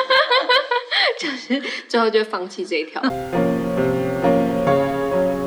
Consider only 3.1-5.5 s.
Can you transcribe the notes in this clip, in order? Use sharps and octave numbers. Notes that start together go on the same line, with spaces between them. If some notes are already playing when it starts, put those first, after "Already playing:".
Already playing: C3 F5
F3 A#3 C#4
C3
F3 A#3 C#4
C#3 C#5 F5
F#3 C#4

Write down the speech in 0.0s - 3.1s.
就是最后就放弃这一条路。